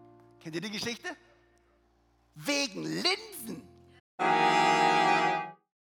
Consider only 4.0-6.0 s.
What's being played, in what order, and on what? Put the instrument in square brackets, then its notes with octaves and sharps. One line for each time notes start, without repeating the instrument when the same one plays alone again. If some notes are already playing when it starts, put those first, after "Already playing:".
[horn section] D#3 E3 F#3 A#3 G4 G#4